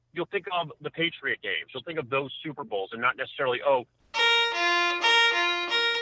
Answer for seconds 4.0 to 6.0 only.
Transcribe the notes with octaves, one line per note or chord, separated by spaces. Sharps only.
A#4
F4
A#4
F4
A#4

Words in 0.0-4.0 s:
you'll think of the Patriot games. You'll think of those Super Bowls, and not necessarily, oh,